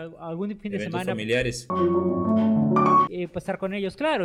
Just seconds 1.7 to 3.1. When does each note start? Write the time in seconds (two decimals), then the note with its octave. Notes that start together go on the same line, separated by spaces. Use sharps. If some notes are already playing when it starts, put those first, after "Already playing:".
Already playing: F#2 C#6
1.79 F3
1.94 F#2
2.09 G#1
2.25 A3
2.40 A3
2.55 D3
2.70 F#3
2.76 D6
2.86 C#6